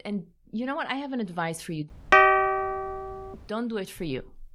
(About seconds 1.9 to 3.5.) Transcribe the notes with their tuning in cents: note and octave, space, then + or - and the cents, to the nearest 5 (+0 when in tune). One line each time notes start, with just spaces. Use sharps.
G4 -35 D#5 +0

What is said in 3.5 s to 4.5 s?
Don't do it for you.